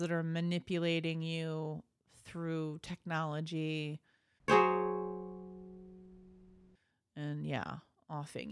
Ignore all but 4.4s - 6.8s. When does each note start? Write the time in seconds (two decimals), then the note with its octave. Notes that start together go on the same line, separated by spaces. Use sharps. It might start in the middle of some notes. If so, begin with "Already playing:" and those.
4.48 F#3 G#4 C5 C#5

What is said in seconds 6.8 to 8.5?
and yeah offing